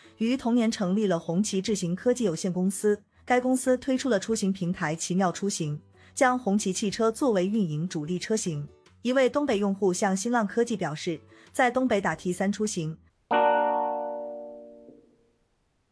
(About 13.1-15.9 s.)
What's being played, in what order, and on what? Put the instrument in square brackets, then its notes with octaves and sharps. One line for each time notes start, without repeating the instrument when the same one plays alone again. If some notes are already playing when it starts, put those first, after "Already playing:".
[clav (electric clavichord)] A#3 D4 F#4